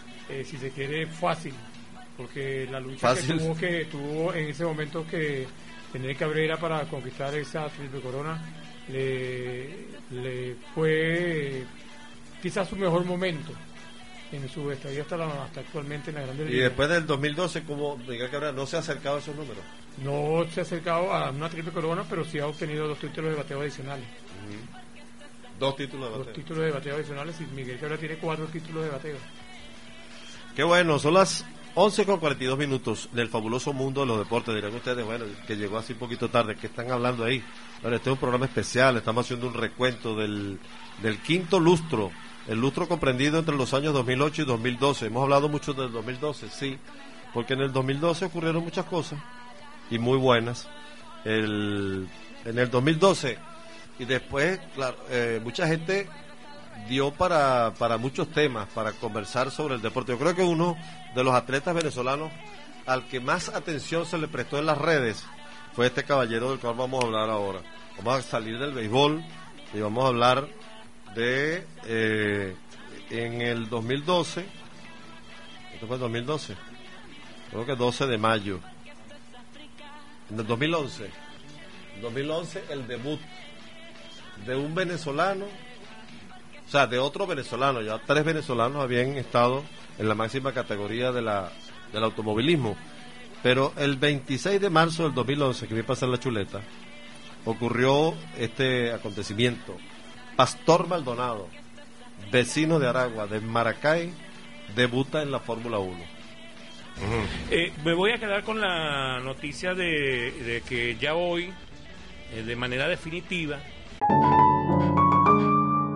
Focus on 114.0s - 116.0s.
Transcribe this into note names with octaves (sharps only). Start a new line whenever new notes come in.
G#5
F#1 F#2 D3 F#3 A3 A5
B5
A5
B5
F#2 D3 F3
C#6
C#6
D3 G#3 D6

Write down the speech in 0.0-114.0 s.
eh, si se quiere, fácil. Porque la lucha Fácil. que tuvo, que tuvo en ese momento que tener Cabrera para conquistar esa triple corona le, le fue quizás su mejor momento en su estadía hasta, la- hasta actualmente en la Grande Y Liga. después del 2012, como Miguel Cabrera no se ha acercado a esos números. No se ha acercado a una triple corona, pero sí ha obtenido dos títulos de bateo adicionales. Dos títulos de Dos bateo. títulos de bateo adicionales y Miguel Cabrera tiene cuatro títulos de bateo. Qué bueno, son las 11 con 42 minutos del fabuloso mundo de los deportes. Dirán ustedes, bueno, que llegó así un poquito tarde, ¿qué están hablando ahí? Bueno, este es un programa especial, estamos haciendo un recuento del, del quinto lustro, el lustro comprendido entre los años 2008 y 2012. Hemos hablado mucho del 2012, sí, porque en el 2012 ocurrieron muchas cosas y muy buenas. El, en el 2012 y después, claro, eh, mucha gente dio para, para muchos temas, para conversar sobre el deporte. Yo creo que uno de los atletas venezolanos al que más atención se le prestó en las redes fue este caballero del cual vamos a hablar ahora. Vamos a salir del béisbol y vamos a hablar de eh, en el 2012, esto fue el 2012, creo que 12 de mayo, en el 2011, 2011 el debut de un venezolano o sea, de otro venezolano, ya tres venezolanos habían estado en la máxima categoría de la, del automovilismo. Pero el 26 de marzo del 2011, que vi pasar la chuleta, ocurrió este acontecimiento. Pastor Maldonado, vecino de Aragua, de Maracay, debuta en la Fórmula 1. Eh, me voy a quedar con la noticia de, que ya hoy, eh, de manera definitiva,